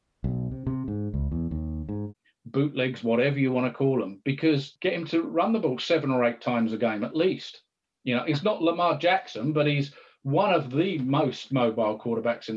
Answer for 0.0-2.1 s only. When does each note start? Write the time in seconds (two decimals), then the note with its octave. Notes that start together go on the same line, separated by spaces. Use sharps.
0.24 B1
0.52 C3
0.67 C3
0.88 G#2
1.14 C#2
1.32 E2
1.51 D#2
1.89 G#2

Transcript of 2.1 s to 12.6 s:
bootlegs, whatever you want to call them, because get him to run the ball seven or eight times a game at least. You know, he's not Lamar Jackson, but he's one of the most mobile quarterbacks in